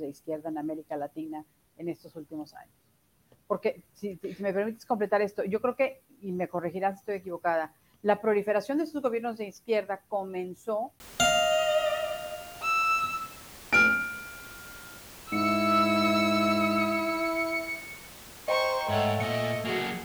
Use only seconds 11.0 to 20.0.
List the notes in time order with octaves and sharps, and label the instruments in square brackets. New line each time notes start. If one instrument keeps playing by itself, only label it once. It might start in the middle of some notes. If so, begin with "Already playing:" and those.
[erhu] D#5 [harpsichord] F5
[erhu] E6
[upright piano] F6 D7
[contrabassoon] G#2 [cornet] E4 [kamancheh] E6 [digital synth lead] C#7
[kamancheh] C5 [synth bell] D#5 G5 A#5 [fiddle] C#6
[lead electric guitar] G#2 [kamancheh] A3 [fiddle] C#5 F#5
[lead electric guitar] A#2 [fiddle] D#5 [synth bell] C#7
[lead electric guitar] F#3 A#3 [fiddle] F#4 G#4